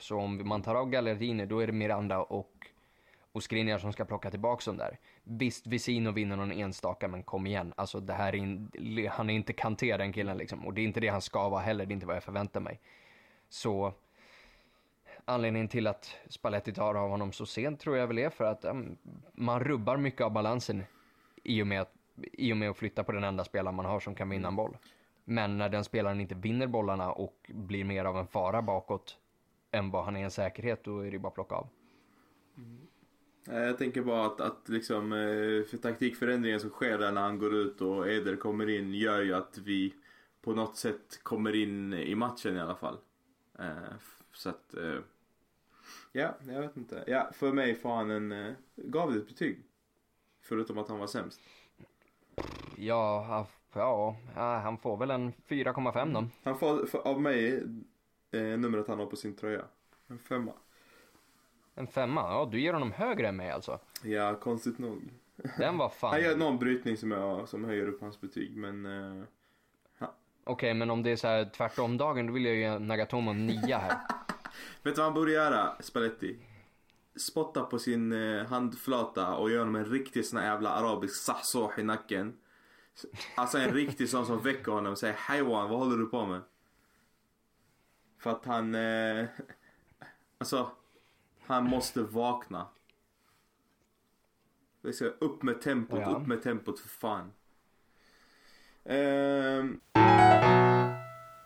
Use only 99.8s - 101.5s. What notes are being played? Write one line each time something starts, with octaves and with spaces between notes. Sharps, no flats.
A2 F#3 A5
G#5
F#5
E5
B2 F#3